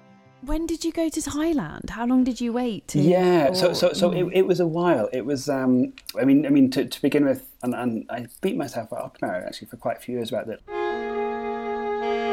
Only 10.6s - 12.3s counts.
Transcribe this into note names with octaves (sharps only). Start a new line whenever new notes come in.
F4 G#4
A#3
G#4
A#3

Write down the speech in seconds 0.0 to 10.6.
When did you go to Thailand? How long did you wait? To, Yeah, so or- so so Mm. it, it was a while. It was, um, I mean, I mean, to, to begin with, and, and I beat myself up now actually for quite a few years about that.